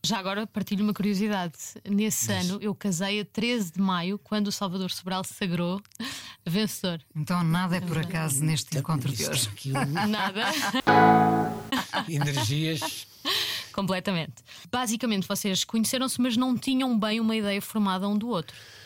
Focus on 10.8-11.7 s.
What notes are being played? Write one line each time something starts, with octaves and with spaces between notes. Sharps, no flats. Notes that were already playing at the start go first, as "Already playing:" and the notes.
A1 A2 G#4 B4 F#5